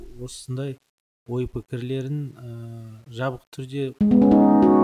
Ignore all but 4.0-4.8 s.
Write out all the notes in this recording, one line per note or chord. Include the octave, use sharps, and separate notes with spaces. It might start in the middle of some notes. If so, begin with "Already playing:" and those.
G#3
B3
C#4
D#4
F#4